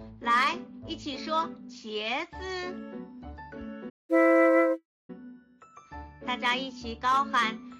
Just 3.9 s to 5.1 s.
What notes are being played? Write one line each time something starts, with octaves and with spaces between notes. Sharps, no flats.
E4 C5